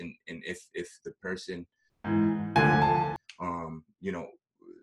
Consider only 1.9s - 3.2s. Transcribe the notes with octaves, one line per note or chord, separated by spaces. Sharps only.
G#2 E3
D2 D3 F3 G#5
A5